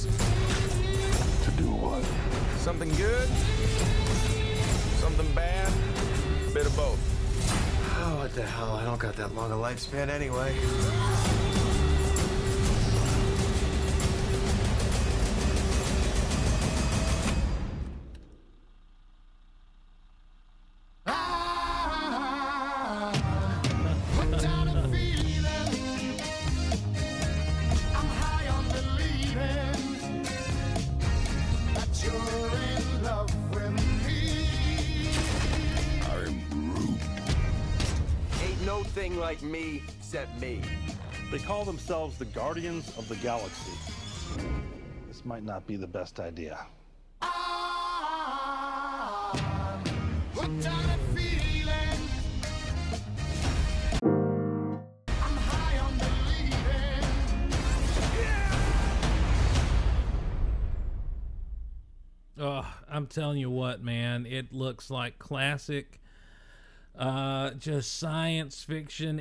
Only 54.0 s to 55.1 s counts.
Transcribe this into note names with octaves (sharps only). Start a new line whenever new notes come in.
G#2 D#3 G3 A#3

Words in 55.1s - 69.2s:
Oh, I'm telling you what, man, it looks like classic Uh, just science fiction.